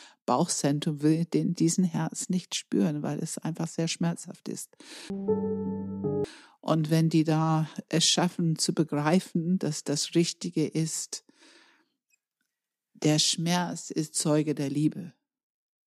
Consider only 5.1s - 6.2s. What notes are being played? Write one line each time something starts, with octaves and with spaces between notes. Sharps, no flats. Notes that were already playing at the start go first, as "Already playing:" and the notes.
Already playing: G3
G2 A4
G2
D3 G#4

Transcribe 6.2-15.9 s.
Und wenn die da es schaffen zu begreifen, dass das Richtige ist, der Schmerz ist Zeuge der Liebe.